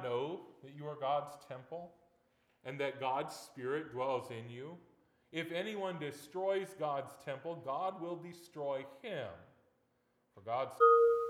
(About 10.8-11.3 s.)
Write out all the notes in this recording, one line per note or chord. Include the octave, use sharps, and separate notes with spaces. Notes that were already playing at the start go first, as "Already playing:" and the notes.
Already playing: A#4 D#6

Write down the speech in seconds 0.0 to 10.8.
know that you are God's temple and that God's Spirit dwells in you? If anyone destroys God's temple, God will destroy him. For God's